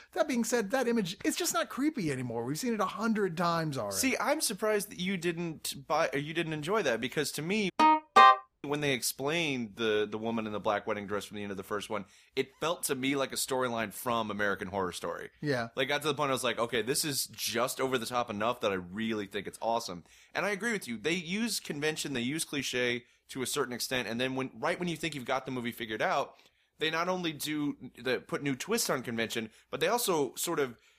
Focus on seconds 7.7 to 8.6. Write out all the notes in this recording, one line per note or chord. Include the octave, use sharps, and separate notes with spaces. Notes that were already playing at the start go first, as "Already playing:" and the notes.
D#4
G4 C5 D#5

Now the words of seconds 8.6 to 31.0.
when they explained the the woman in the black wedding dress from the end of the first one, it felt to me like a storyline from American Horror Story. Yeah. like got to the point I was like, okay, this is just over the top enough that I really think it's awesome. And I agree with you. They use convention, they use cliche to a certain extent, and then when right when you think you've got the movie figured out, they not only do the put new twists on convention, but they also sort of